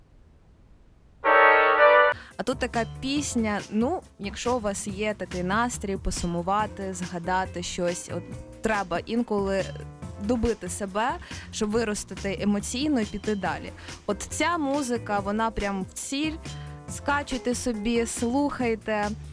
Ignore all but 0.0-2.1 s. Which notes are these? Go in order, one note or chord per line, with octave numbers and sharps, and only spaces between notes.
D#4 G4 A4 A#4 C#5 D5
B4 D5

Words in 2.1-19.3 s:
А тут така пісня. Ну, якщо у вас є такий настрій, посумувати, згадати щось, от треба інколи добити себе, щоб виростити емоційно і піти далі. От ця музика, вона прям в ціль. Скачуйте собі, слухайте.